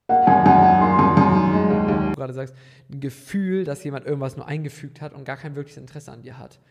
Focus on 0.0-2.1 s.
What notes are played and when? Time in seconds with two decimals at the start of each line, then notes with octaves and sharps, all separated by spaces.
0.09 A#3 F#5
0.27 F#2 G#5
0.46 F#2 F#5
0.63 D#3 G#5
0.81 A#3 C6
0.99 F#2
1.17 F#2
1.35 D#3
1.53 G#3
1.70 D#2
1.88 D#2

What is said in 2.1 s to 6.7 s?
gerade sagst, ein Gefühl, dass jemand irgendwas nur eingefügt hat und gar kein wirkliches Interesse an dir hat.